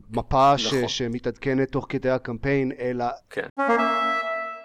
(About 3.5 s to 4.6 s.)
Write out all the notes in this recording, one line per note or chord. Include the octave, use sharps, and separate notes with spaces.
C#4
A#3
E5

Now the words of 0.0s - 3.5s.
המפה ש- נכון. שמתעדכנת תוך כדי הקמפיין, אלא כן.